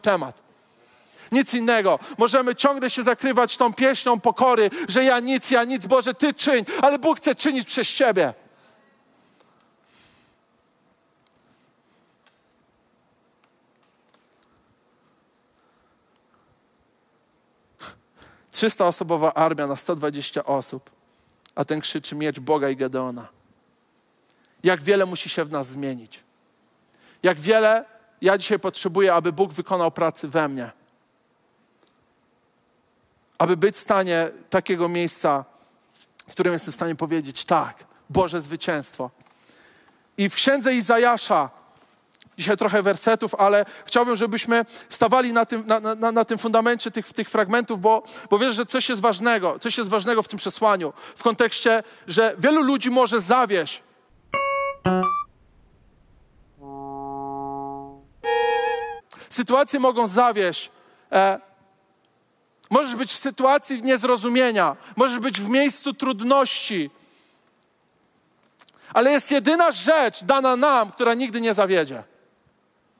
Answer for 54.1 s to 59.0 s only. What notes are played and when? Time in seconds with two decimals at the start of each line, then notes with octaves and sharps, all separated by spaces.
54.34 C#5
54.86 F#3
55.03 D6
56.60 C#3
58.25 A#4 B4 G#5